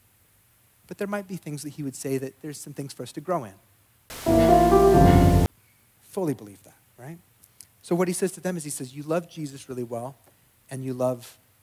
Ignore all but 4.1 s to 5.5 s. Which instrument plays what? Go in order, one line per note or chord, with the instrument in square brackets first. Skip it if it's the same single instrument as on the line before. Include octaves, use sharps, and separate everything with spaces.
[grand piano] A1 A2 E3 A#3 E4
F4
G4
G1 F2 C#3 F4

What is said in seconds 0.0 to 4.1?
But there might be things that he would say that there's some things for us to grow in.